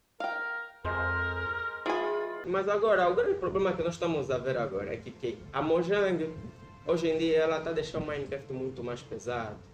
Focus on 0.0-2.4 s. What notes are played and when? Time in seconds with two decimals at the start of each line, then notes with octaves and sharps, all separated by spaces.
0.20 A#4 F5 G5
0.85 F2 G#3 A#4 C5
1.86 E3 F4 G#4 G#5 B5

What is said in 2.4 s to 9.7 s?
Mas agora, o grande problema que nós estamos a ver agora é que, que a Mojang, hoje em dia, ela está deixando o Minecraft muito mais pesado.